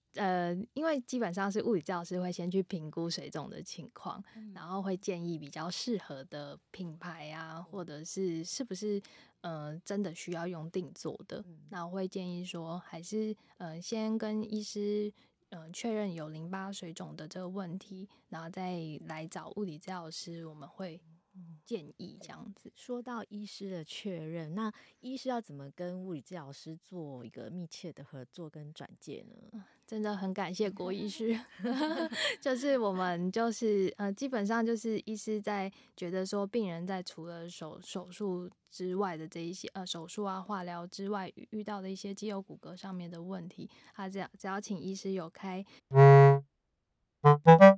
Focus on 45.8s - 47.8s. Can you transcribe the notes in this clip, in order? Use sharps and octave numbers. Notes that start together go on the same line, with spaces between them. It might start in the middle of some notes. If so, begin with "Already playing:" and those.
C#3
D3
E3
G3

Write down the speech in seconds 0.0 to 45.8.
呃，因为基本上是物理治疗师会先去评估水肿的情况，嗯、然后会建议比较适合的品牌啊，或者是是不是呃真的需要用定做的，嗯、那我会建议说，还是呃先跟医师嗯、呃、确认有淋巴水肿的这个问题，然后再来找物理治疗师，我们会。建议这样子。说到医师的确认，那医师要怎么跟物理治疗师做一个密切的合作跟转介呢？真的很感谢郭医师，就是我们就是呃，基本上就是医师在觉得说病人在除了手手术之外的这一些呃手术啊化疗之外遇到的一些肌肉骨骼上面的问题，他只要只要请医师有开